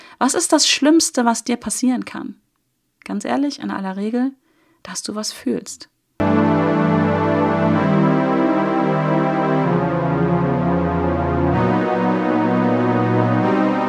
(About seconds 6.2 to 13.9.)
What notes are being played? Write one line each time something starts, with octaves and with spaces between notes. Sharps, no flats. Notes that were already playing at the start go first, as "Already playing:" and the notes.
Already playing: G2 E3 A3 D4
D#3 G3 C4 E4
E2 C#3 F3
A#2 F#3 B3 D#4
B2 G3 C4 D#4